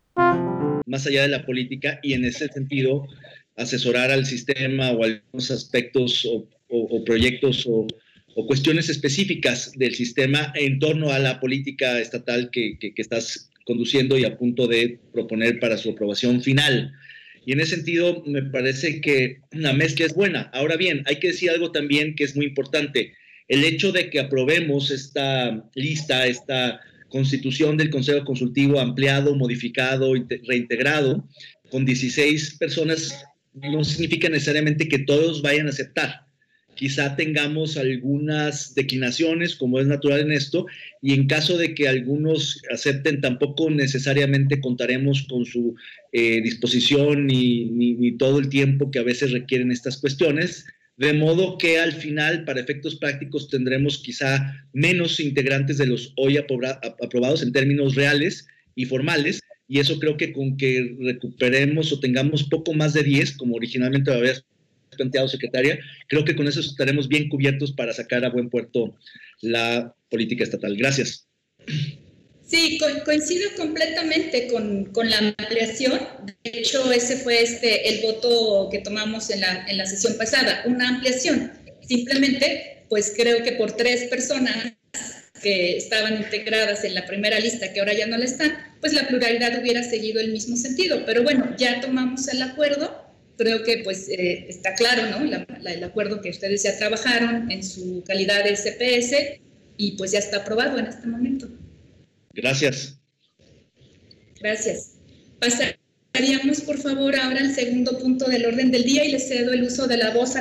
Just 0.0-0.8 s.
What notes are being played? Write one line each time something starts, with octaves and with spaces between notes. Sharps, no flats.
C3 F4
F3
G3
D3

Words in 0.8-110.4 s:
más allá de la política y en ese sentido asesorar al sistema o algunos aspectos o, proyectos o, cuestiones específicas del sistema en torno a la política estatal que, que, estás conduciendo y a punto de proponer para su aprobación final. Y en ese sentido, me parece que la mezcla es buena. Ahora bien, hay que decir algo también que es muy importante el hecho de que aprobemos esta lista, esta constitución del Consejo Consultivo ampliado, modificado, reintegrado, con 16 personas, no significa necesariamente que todos vayan a aceptar. Quizá tengamos algunas declinaciones, como es natural en esto, y en caso de que algunos acepten, tampoco necesariamente contaremos con su eh, disposición ni, ni todo el tiempo que a veces requieren estas cuestiones de modo que al final, para efectos prácticos, tendremos quizá menos integrantes de los hoy aprobados en términos reales y formales, y eso creo que con que recuperemos o tengamos poco más de 10, como originalmente lo había planteado secretaria, creo que con eso estaremos bien cubiertos para sacar a buen puerto la política estatal. Gracias. Sí, coincido completamente con, la ampliación. De hecho, ese fue este, el voto que tomamos en la, en la sesión pasada, una ampliación. Simplemente, pues creo que por tres personas que estaban integradas en la primera lista, que ahora ya no la están, pues la pluralidad hubiera seguido el mismo sentido. Pero bueno, ya tomamos el acuerdo. Creo que pues eh, está claro, ¿no? el acuerdo que ustedes ya trabajaron en su calidad de CPS y pues ya está aprobado en este momento. Gracias. Gracias. Pasaríamos, por favor, ahora al segundo punto del orden del día y le cedo el uso de la voz a